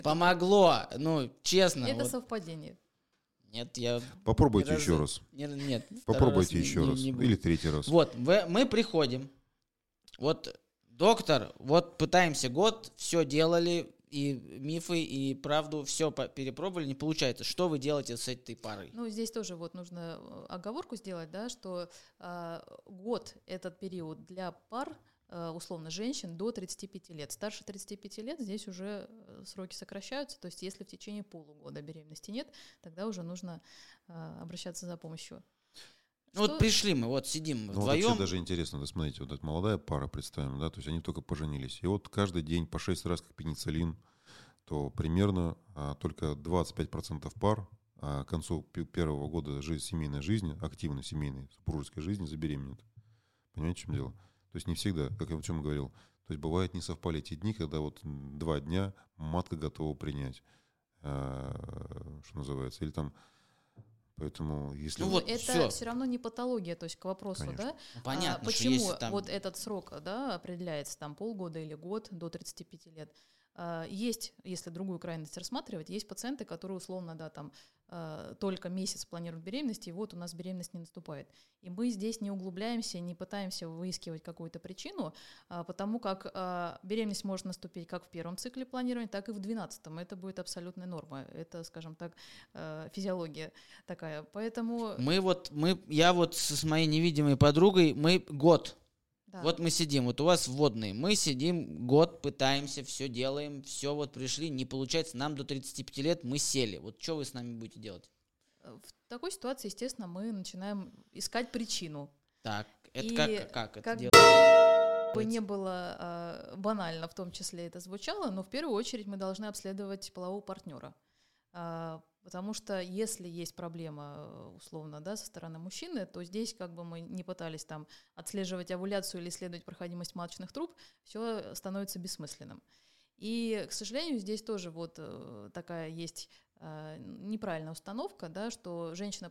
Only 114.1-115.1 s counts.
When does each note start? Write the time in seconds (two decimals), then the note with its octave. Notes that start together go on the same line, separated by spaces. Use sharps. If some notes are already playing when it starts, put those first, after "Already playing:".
114.13 A#4 E5